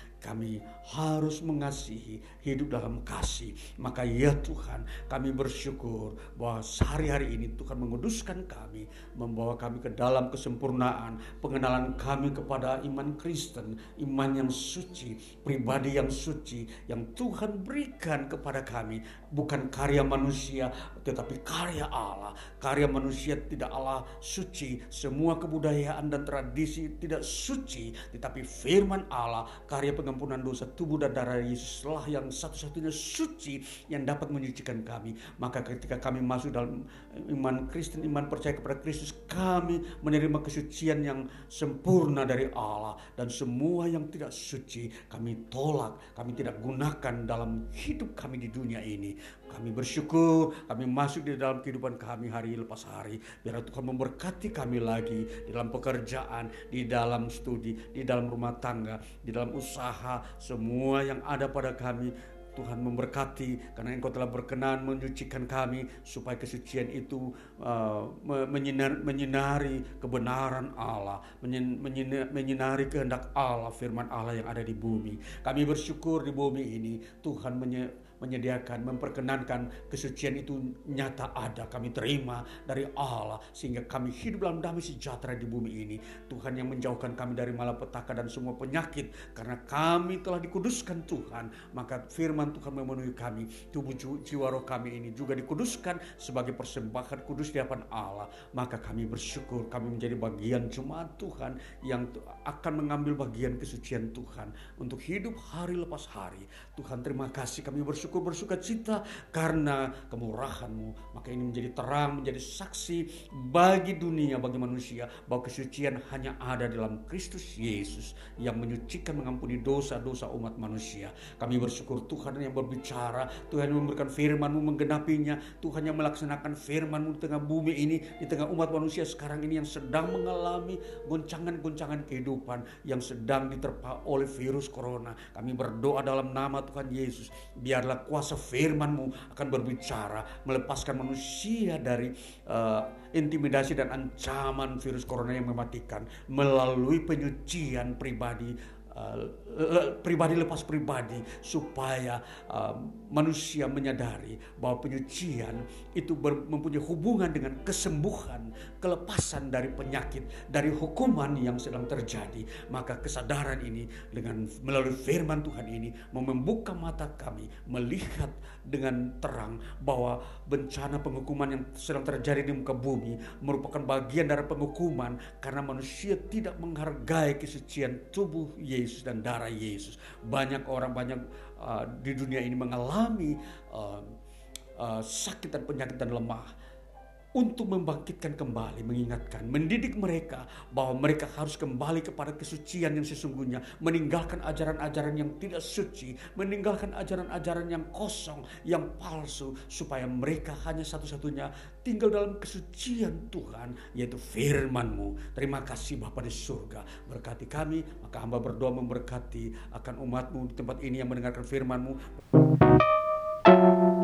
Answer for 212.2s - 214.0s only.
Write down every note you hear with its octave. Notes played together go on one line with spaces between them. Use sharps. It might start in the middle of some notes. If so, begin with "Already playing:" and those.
C3 D#3
D2 B2 D#4 F#4
D#5 D6
F#3 F4 E5 A5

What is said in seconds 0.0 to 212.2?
Kami harus mengasihi hidup dalam kasih. Maka ya Tuhan kami bersyukur bahwa hari-hari ini Tuhan menguduskan kami, membawa kami ke dalam kesempurnaan, pengenalan kami kepada iman Kristen, iman yang suci, pribadi yang suci, yang Tuhan berikan kepada kami, bukan karya manusia, tetapi karya Allah. Karya manusia tidak Allah suci, semua kebudayaan dan tradisi tidak suci, tetapi firman Allah, karya pengampunan dosa tubuh dan darah Yesuslah yang satu-satunya suci yang dapat menyucikan kami. Maka ketika kami masuk dalam iman Kristen, iman percaya kepada Kristus, kami menerima kesucian yang sempurna dari Allah dan semua yang tidak suci kami tolak, kami tidak gunakan dalam hidup kami di dunia ini. Kami bersyukur, kami masuk di dalam kehidupan kami hari lepas hari. Biar Tuhan memberkati kami lagi di dalam pekerjaan, di dalam studi, di dalam rumah tangga, di dalam usaha, semua yang ada pada kami Tuhan memberkati karena Engkau telah berkenan menyucikan kami supaya kesucian itu uh, menyinar, menyinari kebenaran Allah, menyinar, menyinari kehendak Allah, firman Allah yang ada di bumi. Kami bersyukur di bumi ini Tuhan menye, menyediakan, memperkenankan kesucian itu nyata ada. Kami terima dari Allah sehingga kami hidup dalam damai sejahtera di bumi ini. Tuhan yang menjauhkan kami dari malapetaka dan semua penyakit karena kami telah dikuduskan Tuhan. Maka firman Tuhan memenuhi kami. Tubuh jiwa roh kami ini juga dikuduskan sebagai persembahan kudus di hadapan Allah. Maka kami bersyukur kami menjadi bagian jemaat Tuhan yang akan mengambil bagian kesucian Tuhan untuk hidup hari lepas hari. Tuhan terima kasih kami bersyukur bersyukur bersuka cita karena kemurahanmu. Maka ini menjadi terang menjadi saksi bagi dunia bagi manusia bahwa kesucian hanya ada dalam Kristus Yesus yang menyucikan mengampuni dosa-dosa umat manusia. Kami bersyukur Tuhan yang berbicara Tuhan yang memberikan firman-Mu menggenapinya. Tuhan yang melaksanakan firman-Mu di tengah bumi ini di tengah umat manusia sekarang ini yang sedang mengalami goncangan-goncangan kehidupan yang sedang diterpa oleh virus corona. Kami berdoa dalam nama Tuhan Yesus biarlah kuasa firman-Mu akan berbicara melepaskan manusia dari uh, intimidasi dan ancaman virus corona yang mematikan melalui penyucian pribadi pribadi lepas pribadi supaya uh, manusia menyadari bahwa penyucian itu mempunyai hubungan dengan kesembuhan, kelepasan dari penyakit, dari hukuman yang sedang terjadi. Maka kesadaran ini dengan melalui firman Tuhan ini membuka mata kami melihat dengan terang bahwa bencana penghukuman yang sedang terjadi di muka bumi merupakan bagian dari penghukuman karena manusia tidak menghargai kesucian tubuh Yesus Yesus dan darah Yesus. Banyak orang banyak uh, di dunia ini mengalami uh, uh, sakit dan penyakit dan lemah untuk membangkitkan kembali, mengingatkan, mendidik mereka bahwa mereka harus kembali kepada kesucian yang sesungguhnya, meninggalkan ajaran-ajaran yang tidak suci, meninggalkan ajaran-ajaran yang kosong, yang palsu, supaya mereka hanya satu-satunya tinggal dalam kesucian Tuhan, yaitu firman-Mu. Terima kasih Bapa di surga. Berkati kami, maka hamba berdoa memberkati akan umat-Mu di tempat ini yang mendengarkan firman-Mu.